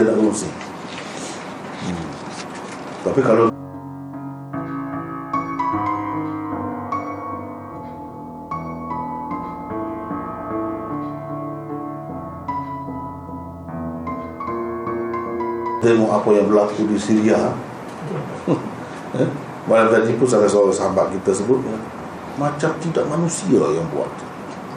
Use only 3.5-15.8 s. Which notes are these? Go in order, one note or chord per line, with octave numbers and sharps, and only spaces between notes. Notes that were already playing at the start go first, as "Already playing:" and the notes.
Already playing: F#2 C#3
C#3
C#3
A1
A1
A1 C#6
B5
G#2
C6
D#3
G1
G2 C#6
G1
E1
E1
E2 C#6
E1 B5
A#1 C6
A2
A#1
A2
D3
D3
D3
F1
C#3 B5
F1
F1
E2
C2 C6
C#6
A#2 C6
A#2 C#6
C6
A#2
B5
B5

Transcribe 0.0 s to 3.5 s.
nak rusi? Hmm. Tapi kalau